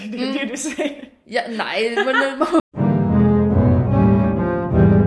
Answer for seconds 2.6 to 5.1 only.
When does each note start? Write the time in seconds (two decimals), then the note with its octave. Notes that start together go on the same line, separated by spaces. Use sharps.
2.75 G#2 D3 E3 G3 A#3
3.09 F2 C3 G#3
3.50 F1 B1 F#2 A2 F#3 B3
3.91 G1 D#2 A2 G3 C#4
4.37 F3
4.71 G#1 E2 B2 E3 G3 G#3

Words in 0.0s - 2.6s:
Det är Mm. det du säger. Ja, nej, men